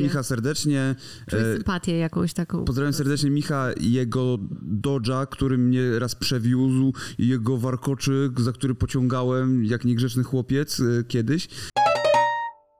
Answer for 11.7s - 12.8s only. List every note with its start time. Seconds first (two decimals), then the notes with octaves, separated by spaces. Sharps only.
11.77 G#5
11.86 E5
11.95 A#5
12.05 D#5
12.14 A#5